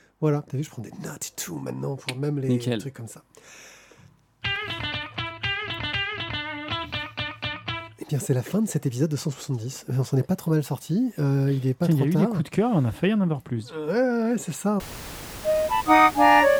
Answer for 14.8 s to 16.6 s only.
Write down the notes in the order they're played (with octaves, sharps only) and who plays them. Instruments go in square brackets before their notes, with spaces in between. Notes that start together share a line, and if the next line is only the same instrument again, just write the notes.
[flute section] D#5
A5 B5
D#4 F#5 D6 D#6
D4 F5 G#5 A#5
C#5 D5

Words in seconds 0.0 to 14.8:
Voilà, t'as vu, je prends des notes et tout maintenant pour même les Nickel. trucs comme ça. Bien, c'est la fin de cet épisode de 170. Euh, on s'en est pas trop mal sorti. Euh, il est pas Tiens, Il y a trop eu des coups de cœur, on a failli en avoir plus. Ouais, ouais, ouais, c'est ça.